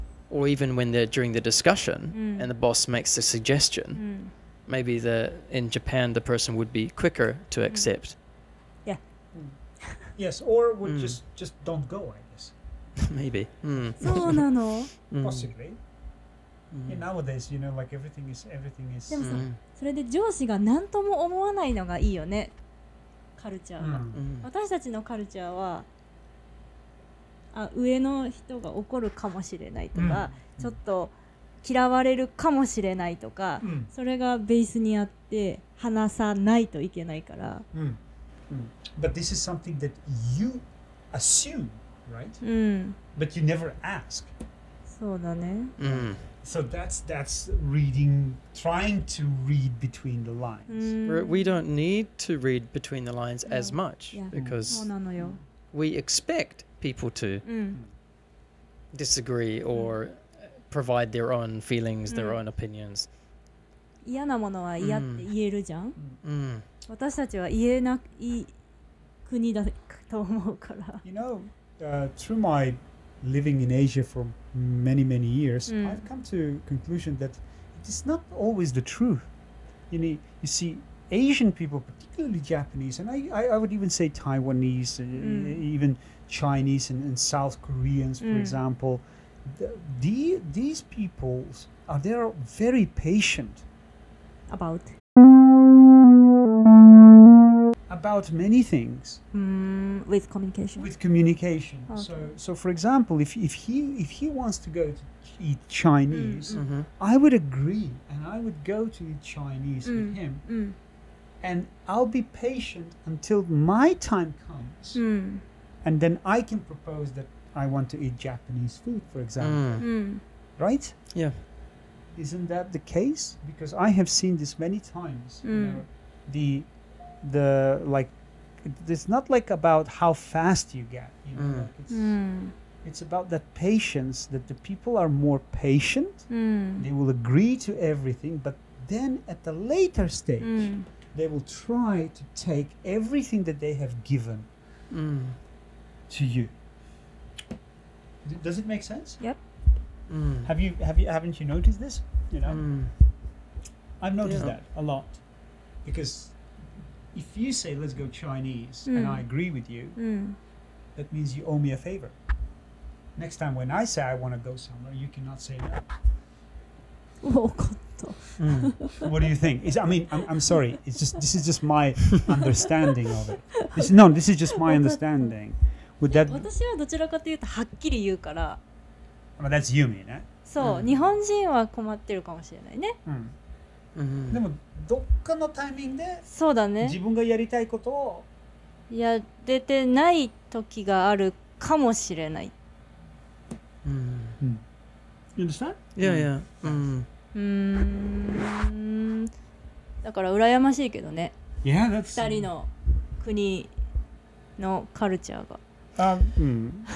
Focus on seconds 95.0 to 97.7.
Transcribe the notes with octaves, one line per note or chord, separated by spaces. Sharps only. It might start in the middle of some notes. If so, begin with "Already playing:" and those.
B3
C4
B3
A3
A3
A#3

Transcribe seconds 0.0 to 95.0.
Or even when they're during the discussion mm. and the boss makes the suggestion, hmm. maybe the in Japan the person would be quicker to hmm. accept. Yeah. Hmm. yes, or would just just don't go. I guess. maybe. Mm. Possibly. Mm. Nowadays, you know, like everything is everything is. でもさ Mm. それで上司が何とも思わないのがいいよね カルチャーが、Mm. Mm. 私たちのカルチャーはあ上の人が怒るかもしれないとか、ちょっと 嫌われるかもしれないとか、Mm. それがベースにあって話さないといけないから Mm. But this is something that you assume, right? う ん、But you never ask. そうだね。Mm. So that's that's reading, trying to read between the う lines. ん We're- We don't need to read between the lines as No. much Yeah. うん because そうなのよ。we expect people to うん、disagree or provide their own feelings, their Mm. own opinions. 嫌なものは嫌って言えるじゃん。Mm. 私たちは言えない国だと思うから。You know, uh, through my living in Asia for many many years, Mm. I've come to conclusion that it is not always the truth. You know, you see, Asian people, particularly Japanese, and I, I, I would even say Taiwanese, uh, Mm. even Chinese and, and South Koreans, for Mm. example, the, the, these peoples are they are very patient about